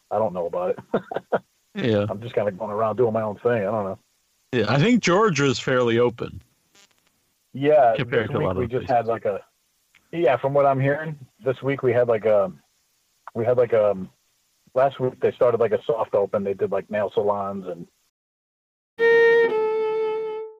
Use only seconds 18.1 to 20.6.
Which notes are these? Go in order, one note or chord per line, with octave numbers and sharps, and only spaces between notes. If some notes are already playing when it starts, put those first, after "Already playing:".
A#4
A4